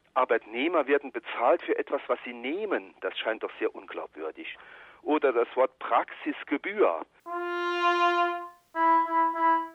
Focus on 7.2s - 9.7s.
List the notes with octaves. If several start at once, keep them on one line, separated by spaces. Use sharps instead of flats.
F4
E4
E4
E4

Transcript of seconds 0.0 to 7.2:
Arbeitnehmer werden bezahlt für etwas, was sie nehmen. Das scheint doch sehr unglaubwürdig. Oder das Wort Praxisgebühr.